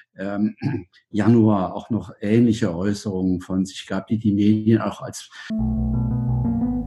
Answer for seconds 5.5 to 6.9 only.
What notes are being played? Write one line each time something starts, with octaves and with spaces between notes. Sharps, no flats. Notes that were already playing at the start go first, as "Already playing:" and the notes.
Already playing: A3
B1
B1
B2
B2
B1
F#2 A#3
G#1 B3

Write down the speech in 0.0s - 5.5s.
ähm, Januar auch noch ähnliche Äußerungen von sich gab, die die Medien auch als